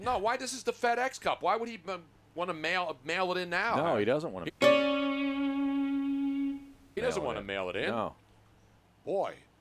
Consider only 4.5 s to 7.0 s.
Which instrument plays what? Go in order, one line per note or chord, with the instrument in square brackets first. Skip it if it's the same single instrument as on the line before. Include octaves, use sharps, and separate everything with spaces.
[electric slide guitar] C#4 [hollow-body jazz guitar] C#5 D5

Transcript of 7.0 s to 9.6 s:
He doesn't want to mail it in. No, Boy,